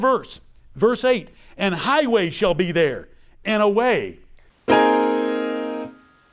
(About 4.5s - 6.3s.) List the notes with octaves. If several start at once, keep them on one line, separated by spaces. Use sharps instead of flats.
A#3 C4 D#4 G#4 A#4 G#5